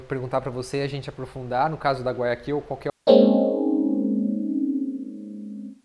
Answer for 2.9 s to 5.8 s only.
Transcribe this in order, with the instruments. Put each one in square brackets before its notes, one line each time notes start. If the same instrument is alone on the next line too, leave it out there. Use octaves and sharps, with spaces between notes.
[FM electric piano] G#3 A#3 C4 C#4 D#4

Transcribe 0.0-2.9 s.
perguntar para você e a gente aprofundar, no caso da Guayaquil ou qualquer